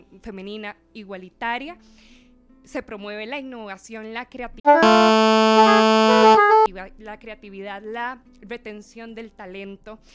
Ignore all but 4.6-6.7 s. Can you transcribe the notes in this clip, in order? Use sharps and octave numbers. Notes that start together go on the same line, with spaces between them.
D4
E4
A3 F4
A4
G#4
B4
A4
G#4
A4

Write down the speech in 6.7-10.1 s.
la creatividad, la retención del talento